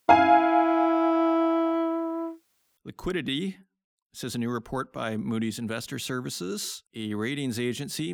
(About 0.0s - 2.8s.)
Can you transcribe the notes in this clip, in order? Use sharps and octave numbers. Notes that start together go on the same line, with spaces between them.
E4 F5 G#5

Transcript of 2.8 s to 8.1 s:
liquidity says a new report by Moody's Investor Services, a ratings agency.